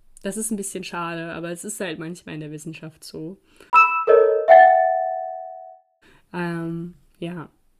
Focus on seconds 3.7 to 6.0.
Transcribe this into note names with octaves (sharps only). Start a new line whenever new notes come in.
B5 E6 E7
A4 A#4 C#5 D#5
E5 F#5 G5 A6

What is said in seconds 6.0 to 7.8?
Ähm, ja.